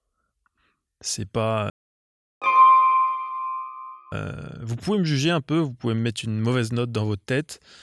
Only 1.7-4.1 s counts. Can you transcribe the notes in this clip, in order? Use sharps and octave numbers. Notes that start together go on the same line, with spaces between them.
C6 D6 D#6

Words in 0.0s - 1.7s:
C'est pas.